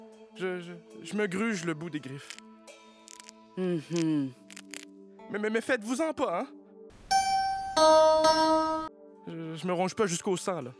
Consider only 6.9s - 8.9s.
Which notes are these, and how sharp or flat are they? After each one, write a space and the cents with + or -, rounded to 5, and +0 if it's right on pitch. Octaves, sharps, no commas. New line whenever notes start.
G5 -20
D#4 +15
D#4 +30